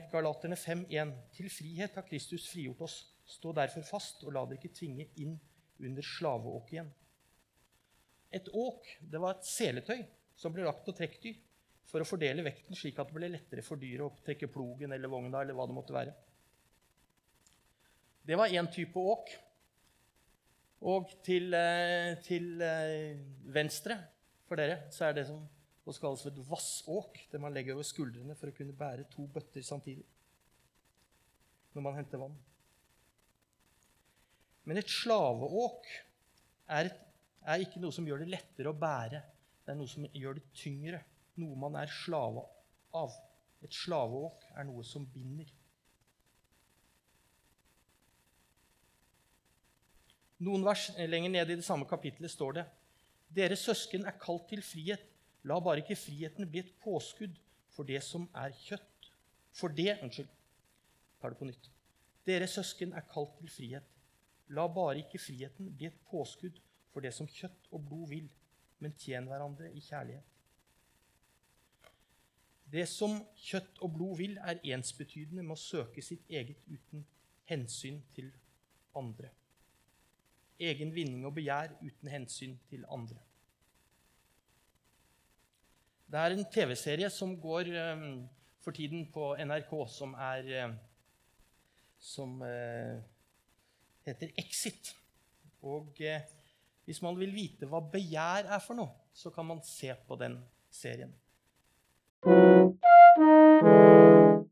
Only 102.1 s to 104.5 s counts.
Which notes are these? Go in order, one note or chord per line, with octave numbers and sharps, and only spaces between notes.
C#2 F#2 F3 F#3 E4 B4
F5
D#4
D3 E3 G#3